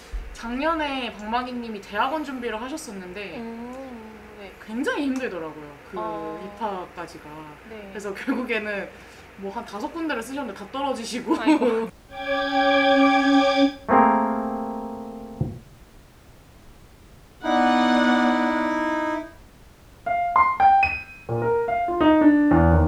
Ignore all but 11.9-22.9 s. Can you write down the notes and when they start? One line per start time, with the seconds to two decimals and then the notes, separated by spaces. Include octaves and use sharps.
12.06 C#4 G5 D6 G#6
13.89 A3 A#3 C4 G#4 A#4
17.44 B3 D#4 E4 D5 F#5
20.06 F5
20.36 C6
20.60 G5
20.83 D#7
21.29 A#2
21.42 A#4
21.68 F5
21.88 F4
22.01 D#4
22.21 D4
22.51 E2
22.72 D#2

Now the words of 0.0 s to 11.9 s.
작년에 방망이님이 대학원 준비를 하셨었는데 음. 네. 굉장히 힘들더라고요. 그 어. 입학까지가. 네. 그래서 결국에는 뭐 한 다섯 군데를 쓰셨는데 다 떨어지시고 아이고.